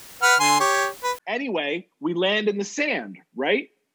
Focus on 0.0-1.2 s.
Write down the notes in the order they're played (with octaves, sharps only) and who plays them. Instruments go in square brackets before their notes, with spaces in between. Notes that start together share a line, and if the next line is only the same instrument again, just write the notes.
[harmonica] B4 F#5 F6
D3 G#5 C6
G4 C#5
B4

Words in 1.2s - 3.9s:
Anyway, we land in the sand, right?